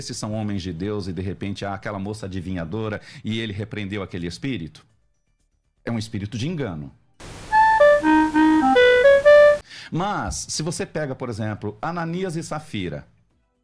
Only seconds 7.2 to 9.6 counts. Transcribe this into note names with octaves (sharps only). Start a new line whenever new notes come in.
A5
D5
D#4
D#4
C4
B4
C#5
D5